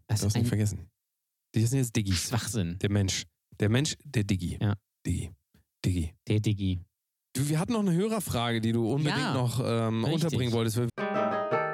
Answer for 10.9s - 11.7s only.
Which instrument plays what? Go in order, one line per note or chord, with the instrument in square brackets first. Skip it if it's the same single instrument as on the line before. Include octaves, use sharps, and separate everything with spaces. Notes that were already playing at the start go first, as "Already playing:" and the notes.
[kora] G3 G#3 G4
A2 G3 D#4 E5
D#4 G#4 D#5
D#3 G4 A4 D5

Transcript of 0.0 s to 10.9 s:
Das Du hast ist nicht vergessen. Die heißen jetzt Diggis. Schwachsinn. Der Mensch. Der Mensch, der Diggi. Ja. Diggi. Diggi. Der Digi. Du, wir hatten noch eine Hörerfrage, die du unbedingt Ja, noch ähm, unterbringen wolltest.